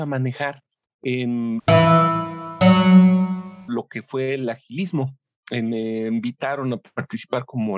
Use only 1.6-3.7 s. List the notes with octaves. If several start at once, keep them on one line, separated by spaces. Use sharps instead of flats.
E3
F#3